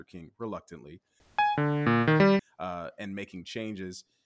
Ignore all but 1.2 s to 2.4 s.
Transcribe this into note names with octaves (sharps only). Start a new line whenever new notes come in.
G#5
D3
A#2
D#3
G3